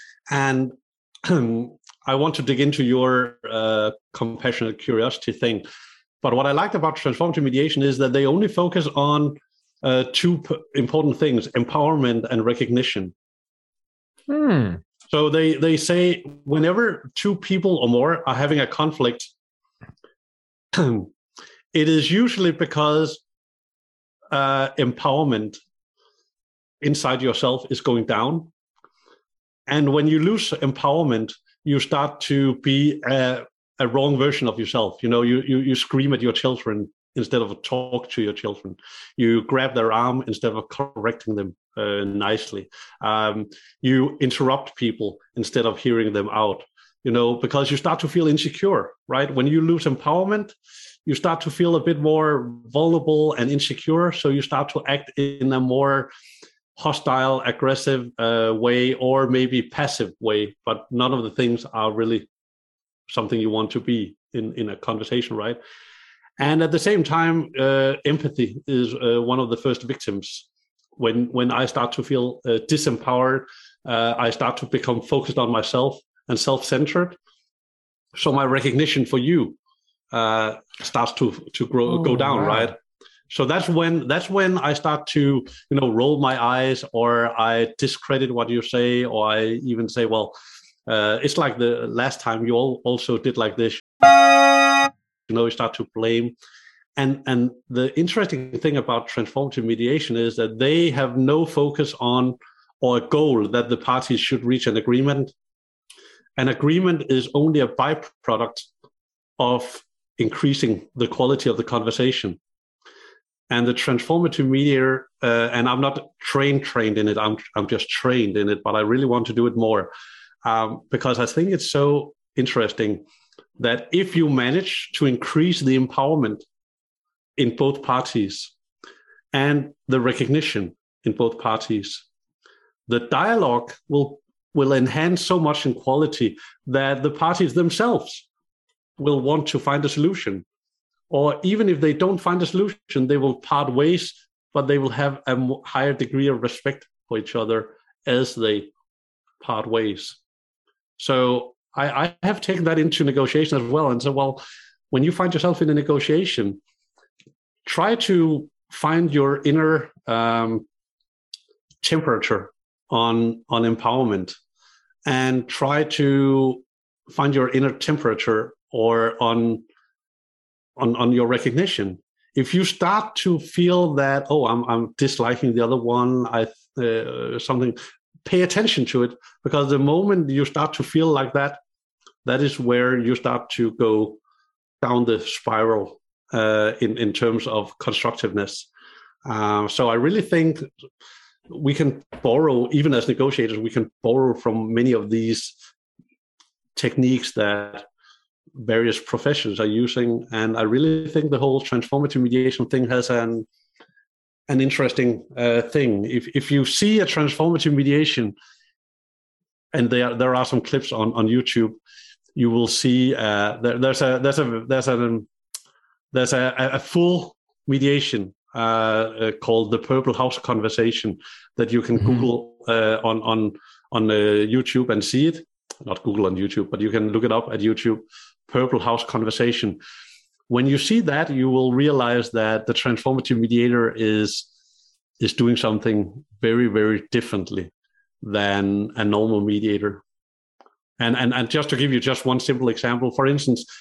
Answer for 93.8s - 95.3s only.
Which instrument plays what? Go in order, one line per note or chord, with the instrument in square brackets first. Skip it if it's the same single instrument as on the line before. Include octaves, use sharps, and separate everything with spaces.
[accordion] C#4 D#6 [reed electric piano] F5